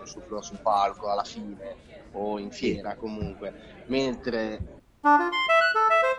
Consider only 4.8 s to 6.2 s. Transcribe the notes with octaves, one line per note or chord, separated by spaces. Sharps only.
D4
F4
C6
E5
F#6
A4
E5
C5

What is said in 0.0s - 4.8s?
su, su palco alla fine o in fiera comunque mentre